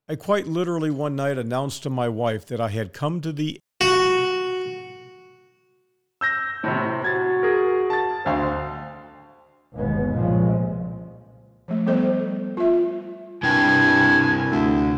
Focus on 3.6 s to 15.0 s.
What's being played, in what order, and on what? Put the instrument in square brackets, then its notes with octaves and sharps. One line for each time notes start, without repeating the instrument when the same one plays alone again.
[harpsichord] F#4
[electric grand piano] E6 G6 A#6
[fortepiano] A2 C3 [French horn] C5
[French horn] F#4 [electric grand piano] G#6 A6
[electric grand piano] G#4 A#4
A5 A6
[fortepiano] D2 F5 [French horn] C5
[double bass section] G1 D#2 B2 G#3 B3
C2 A#2 C#3 F3 G3 G#3
[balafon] F3 A3
G3 B3 A4 C5 D#5
F4 E5
[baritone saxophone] G2 [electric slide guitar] C3 E4 G5 [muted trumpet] G#5
[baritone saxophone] D2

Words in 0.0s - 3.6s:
I quite literally one night announced to my wife that I had come to the